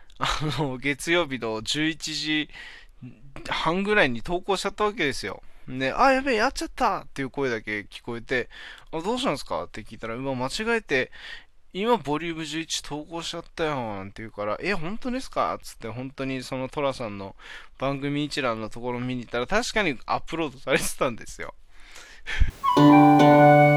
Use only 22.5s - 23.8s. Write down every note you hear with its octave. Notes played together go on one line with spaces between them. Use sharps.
C#6
B5
D3 D4
G5
D3 D4 F#5